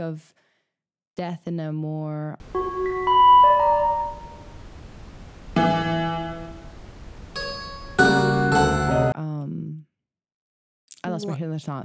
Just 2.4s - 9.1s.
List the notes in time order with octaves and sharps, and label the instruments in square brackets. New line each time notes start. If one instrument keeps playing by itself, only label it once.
[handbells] F#4
B6
B5
D5
A#5
[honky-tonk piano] E3
[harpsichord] C#5
[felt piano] C#3 G3 A#3 [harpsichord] F#4 D5 [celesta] F#6
[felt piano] D2 [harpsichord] A4 F#5
[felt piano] C3 C#5 D#5